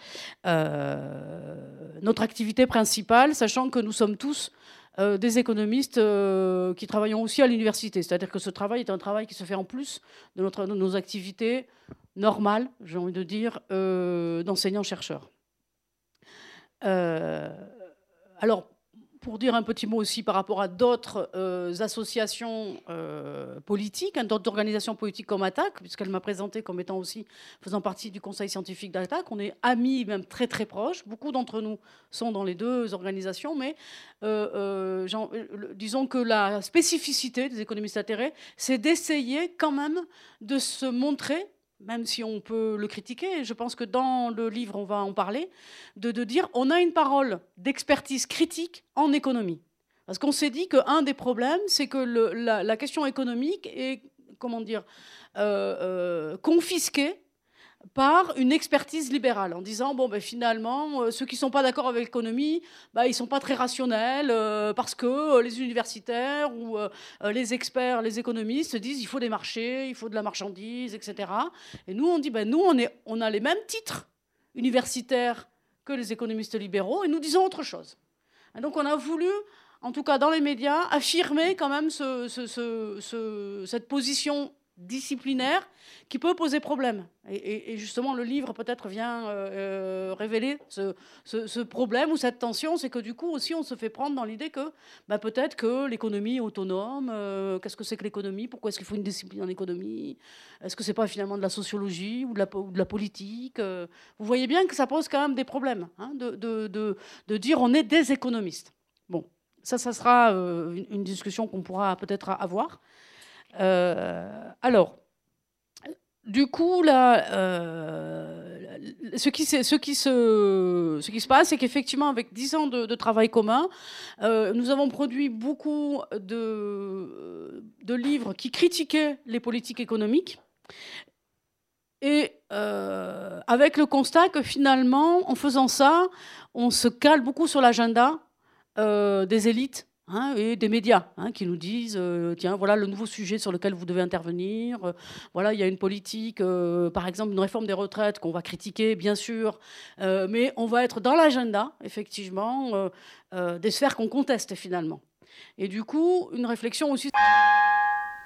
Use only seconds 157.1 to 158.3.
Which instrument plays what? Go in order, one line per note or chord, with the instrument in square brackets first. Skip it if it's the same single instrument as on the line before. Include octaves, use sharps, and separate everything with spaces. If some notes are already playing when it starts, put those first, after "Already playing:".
[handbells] G#5 C6 D6 G6 G#6 A#6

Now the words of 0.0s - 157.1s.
notre activité principale, sachant que nous sommes tous des économistes qui travaillons aussi à l'université. C'est-à-dire que ce travail est un travail qui se fait en plus de, nos activités normales, j'ai envie de dire, d'enseignants-chercheurs. Euh, alors, pour dire un petit mot aussi par rapport à d'autres euh, associations euh, politiques, hein, d'autres organisations politiques comme Attaque, puisqu'elle m'a présenté comme étant aussi faisant partie du conseil scientifique d'Attaque. On est amis, même très très proches. Beaucoup d'entre nous sont dans les deux organisations, mais disons que la spécificité des économistes atterrés, c'est d'essayer quand même de se montrer même si on peut le critiquer, je pense que dans le livre, on va en parler, de, dire on a une parole d'expertise critique en économie. Parce qu'on s'est dit qu'un des problèmes, c'est que la, question économique est, comment dire, euh, euh, confisquée par une expertise libérale, en disant bon ben finalement euh, ceux qui sont pas d'accord avec l'économie, bah ils sont pas très rationnels euh, parce que euh, les universitaires ou les experts, les économistes disent il faut des marchés, il faut de la marchandise, etc. Et nous on dit ben nous on est on a les mêmes titres universitaires que les économistes libéraux et nous disons autre chose. Et donc on a voulu en tout cas dans les médias, affirmer quand même ce, ce, cette position disciplinaire qui peut poser problème. Et, justement, le livre peut-être vient euh, euh, révéler ce, problème ou cette tension, c'est que du coup aussi on se fait prendre dans l'idée que bah, peut-être que l'économie autonome, euh, qu'est-ce que c'est que l'économie, pourquoi est-ce qu'il faut une discipline en économie, est-ce que c'est pas finalement de la sociologie ou de la, de politique? Vous voyez bien que ça pose quand même des problèmes hein, de, de, de, dire on est des économistes. Bon, ça, ça sera une discussion qu'on pourra peut-être avoir. Euh, alors, du coup, là, euh, ce, qui, se, passe, c'est qu'effectivement, avec 10 ans de, travail commun, euh, nous avons produit beaucoup de, livres qui critiquaient les politiques économiques. Et avec le constat que finalement, en faisant ça, on se cale beaucoup sur l'agenda des élites Hein, et des médias hein, qui nous disent euh, tiens voilà le nouveau sujet sur lequel vous devez intervenir euh, voilà il y a une politique euh, par exemple une réforme des retraites qu'on va critiquer bien sûr mais on va être dans l'agenda effectivement des sphères qu'on conteste finalement. Et du coup une réflexion aussi